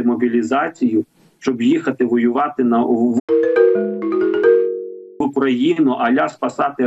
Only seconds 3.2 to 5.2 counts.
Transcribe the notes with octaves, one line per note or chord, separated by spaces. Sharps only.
E4 A#4
B4
F#4 A#4
G#3
E4
F#4
E4 G#4
G#4
F#4 A#4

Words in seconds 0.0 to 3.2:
мобілізацію щоб їхати воювати на в